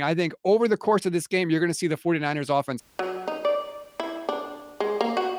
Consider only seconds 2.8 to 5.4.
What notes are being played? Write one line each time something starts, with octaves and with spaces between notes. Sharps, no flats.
F#3
D#4
D5
E4
D4
G#3
A#3
F#4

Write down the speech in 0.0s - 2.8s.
I think over the course of this game, you're going to see the 49ers offense